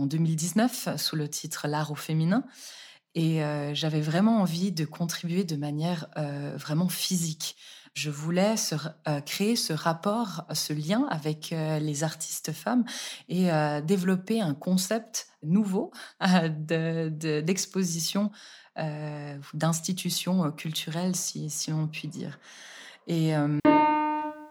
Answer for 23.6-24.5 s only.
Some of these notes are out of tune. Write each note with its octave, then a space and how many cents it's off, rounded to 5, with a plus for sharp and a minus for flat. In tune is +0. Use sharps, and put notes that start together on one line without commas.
D#4 -45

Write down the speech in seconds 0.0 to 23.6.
2019 sous le titre L'art au féminin. Et j'avais vraiment envie de contribuer de manière vraiment physique je voulais euh, créer ce rapport, ce lien avec euh, les artistes femmes et euh, développer un concept nouveau d'exposition, d'institution culturelle, si, si on peut dire. Et